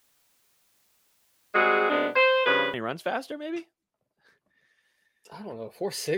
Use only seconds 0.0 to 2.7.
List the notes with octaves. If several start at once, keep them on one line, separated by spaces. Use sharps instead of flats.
G3 G#3 C4 F#4 G#4
F#2 C3 G#3 B3 D4
C5
G2 C#3 F3 B4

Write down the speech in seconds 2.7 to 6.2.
He runs faster. Maybe I don't know. Four six.